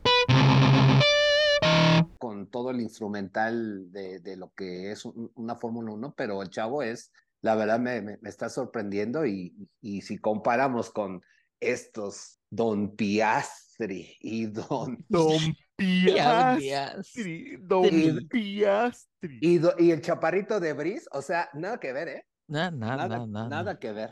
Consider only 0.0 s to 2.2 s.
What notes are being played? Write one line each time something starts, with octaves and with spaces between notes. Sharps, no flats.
B4
C#2 C3
D5
E3 D#5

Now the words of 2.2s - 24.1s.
con todo el instrumental de, de lo que es una Fórmula 1, pero el chavo es, la verdad me, me, está sorprendiendo y, y si comparamos con estos Don Piastri y Don... Don Piastri, Don Piastri. Y, y, el chaparrito de Bris, o sea, nada que ver, ¿eh? Nada, nada, nada, nada, nada que ver.